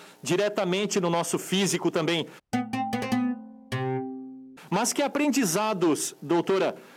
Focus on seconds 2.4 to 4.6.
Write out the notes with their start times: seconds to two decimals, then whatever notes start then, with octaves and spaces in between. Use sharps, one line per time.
2.53 B3
2.73 C4
2.93 B3
3.02 C4
3.12 B3
3.72 C3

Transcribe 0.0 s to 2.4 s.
diretamente no nosso físico também.